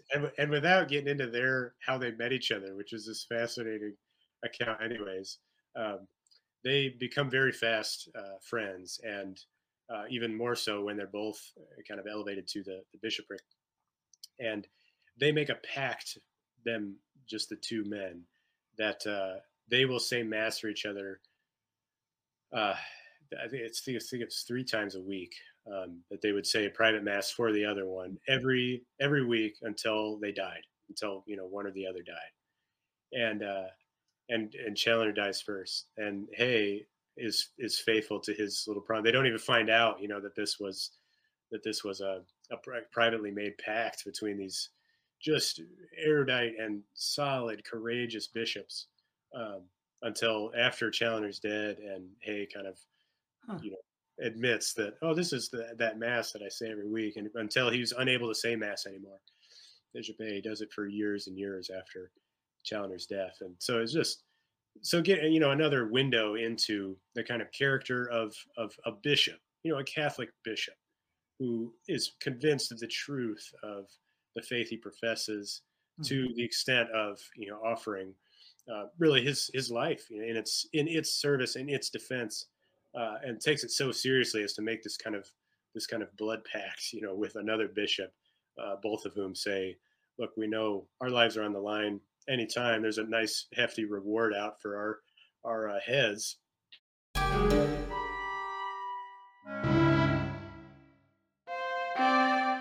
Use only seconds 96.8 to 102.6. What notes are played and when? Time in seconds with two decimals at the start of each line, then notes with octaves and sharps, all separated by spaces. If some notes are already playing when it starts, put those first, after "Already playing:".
97.15 F#1 G4 G#5
97.32 F#3 G#3
97.50 D3
97.90 G4 A#5 B5
99.45 A2 G#3 C#4
99.63 C#2 G2 E4
101.48 C5 F5
101.95 C4 D5 G5